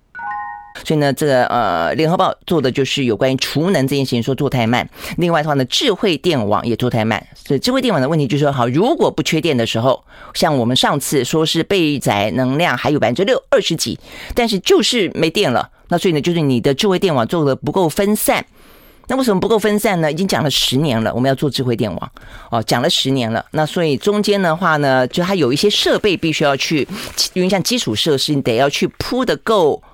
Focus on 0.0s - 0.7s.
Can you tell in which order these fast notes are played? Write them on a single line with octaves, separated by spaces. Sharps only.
F#6 A#5 G#5 C6 A#6